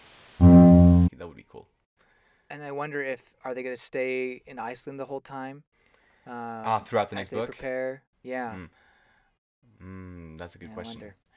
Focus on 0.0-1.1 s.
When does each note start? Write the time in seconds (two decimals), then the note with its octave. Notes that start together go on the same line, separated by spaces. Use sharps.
0.41 F2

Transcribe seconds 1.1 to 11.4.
that would be cool. And I wonder if are they gonna stay in Iceland the whole time? Um, Ah, throughout the next book. prepare. Yeah. Mm, Mm, that's a good I question. wonder.